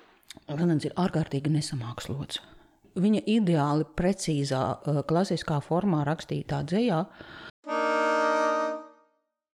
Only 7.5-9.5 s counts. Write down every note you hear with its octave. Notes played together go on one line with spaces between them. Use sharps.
A#3 D4 D#4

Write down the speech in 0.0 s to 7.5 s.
žadans ir ārkārtīgi nesamākslots. Viņa ideāli precīzā, eh, klasiskā formā rakstītā dzējā